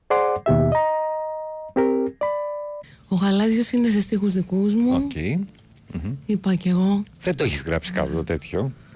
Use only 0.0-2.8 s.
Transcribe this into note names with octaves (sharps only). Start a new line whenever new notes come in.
G#4 C5 D5 F#5 C6 D6
D#2 B2 G4 E5
D#5 A#5
C4 G4 A#4
D5 B5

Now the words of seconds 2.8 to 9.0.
Ο γαλάζιος είναι σε στίχους δικούς μου. Οκ. Μμμ. Είπα κι εγώ. Δεν το έχεις γράψει κάποιο τέτοιο,